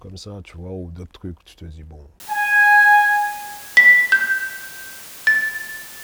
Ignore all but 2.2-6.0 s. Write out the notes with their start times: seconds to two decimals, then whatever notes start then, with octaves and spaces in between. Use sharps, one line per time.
2.30 G#5
3.77 B6
4.12 G6
5.27 A6